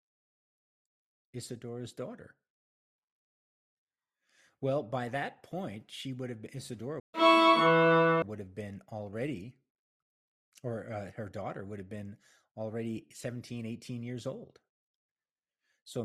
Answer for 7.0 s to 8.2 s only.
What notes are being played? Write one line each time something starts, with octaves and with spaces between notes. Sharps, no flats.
E4 C#6
E3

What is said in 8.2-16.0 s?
would have been already, or uh, her daughter would have been already 17, 18 years old. So